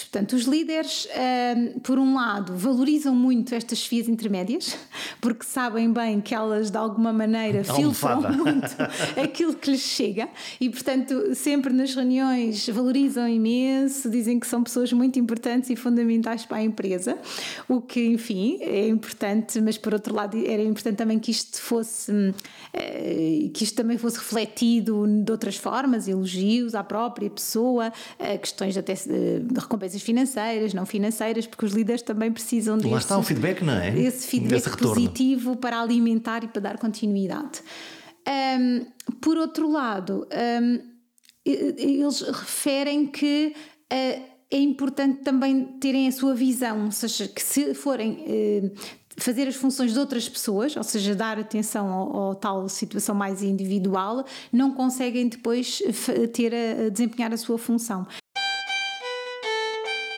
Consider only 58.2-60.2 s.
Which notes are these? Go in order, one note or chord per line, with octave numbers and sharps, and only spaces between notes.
G5
G5
B4
A4
G5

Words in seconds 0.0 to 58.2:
Portanto, os líderes, um, por um lado, valorizam muito estas vias intermédias, porque sabem bem que elas, de alguma maneira, filtram muito aquilo que lhes chega e, portanto, sempre nas reuniões valorizam imenso, dizem que são pessoas muito importantes e fundamentais para a empresa, o que, enfim, é importante, mas por outro lado, era importante também que isto fosse, eh, que isto também fosse refletido de outras formas, elogios à própria pessoa, eh, questões até de recompensas financeiras, não financeiras, porque os líderes também precisam desse, Lá está o feedback, não é? Esse feedback positivo para alimentar e para dar continuidade. Um, por outro lado, um, eles referem que uh, é importante também terem a sua visão, ou seja, que se forem uh, fazer as funções de outras pessoas, ou seja, dar atenção ao, ao tal situação mais individual, não conseguem depois ter a, a, desempenhar a sua função.